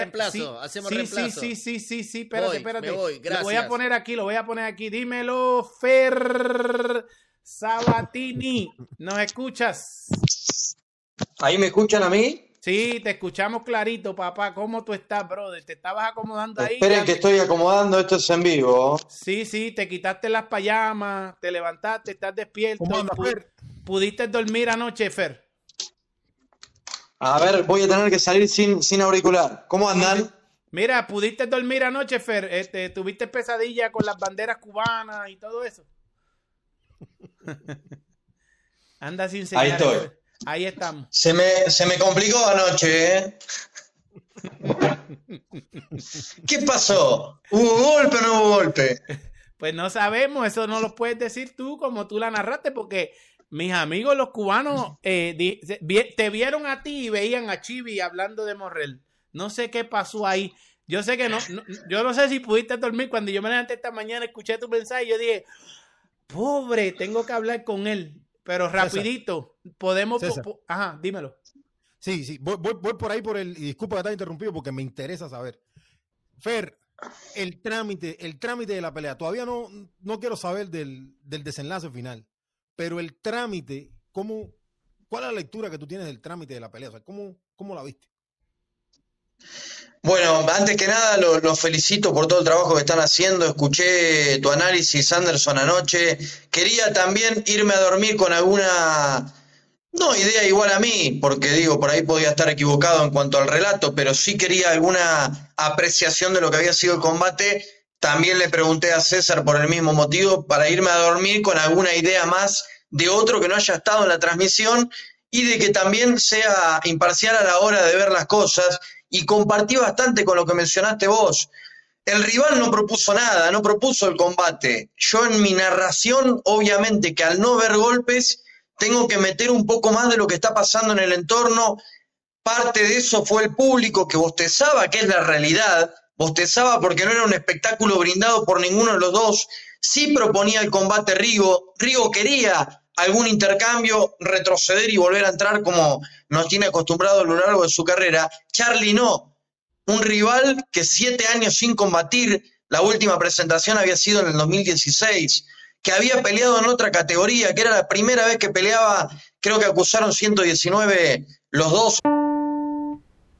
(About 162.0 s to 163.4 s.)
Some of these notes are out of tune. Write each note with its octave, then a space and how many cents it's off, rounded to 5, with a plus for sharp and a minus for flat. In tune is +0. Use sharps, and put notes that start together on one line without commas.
D4 -5 A5 +30